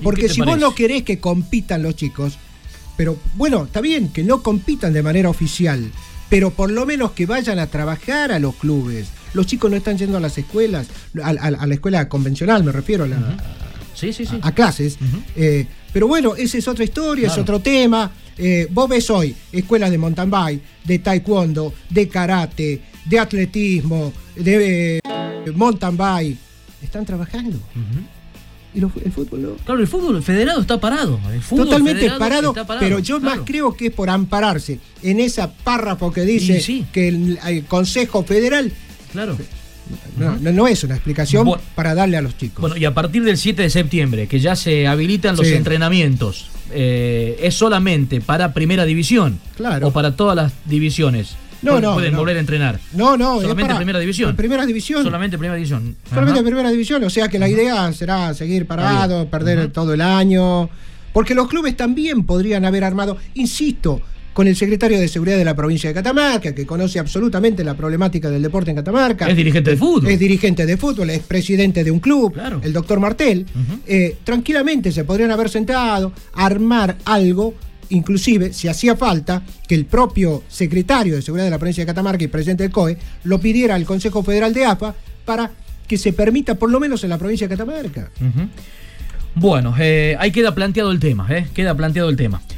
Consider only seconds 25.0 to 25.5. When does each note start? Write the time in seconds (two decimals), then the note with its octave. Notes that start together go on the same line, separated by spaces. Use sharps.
25.05 C#4
25.09 A3
25.14 E3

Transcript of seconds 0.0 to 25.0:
Porque si vos no querés que compitan los chicos, pero bueno, está bien que no compitan de manera oficial, pero por lo menos que vayan a trabajar a los clubes. Los chicos no están yendo a las escuelas, a, a- a la escuela convencional, me refiero a, la- Sí, sí, sí. a clases. Eh, pero bueno, esa es otra historia, es otro tema. Eh, vos ves hoy escuelas de mountain bike, de taekwondo, de karate, de atletismo, de